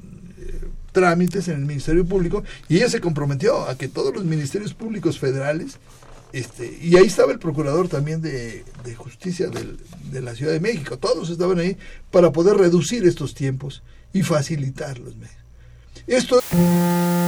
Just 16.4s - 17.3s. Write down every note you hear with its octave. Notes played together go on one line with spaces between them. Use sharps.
F3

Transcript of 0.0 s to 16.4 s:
eh, trámites en el Ministerio Público y ella se comprometió a que todos los ministerios públicos federales este, y ahí estaba el procurador también de, de justicia del- de la Ciudad de México, todos estaban ahí para poder reducir estos tiempos y facilitar los medios. Esto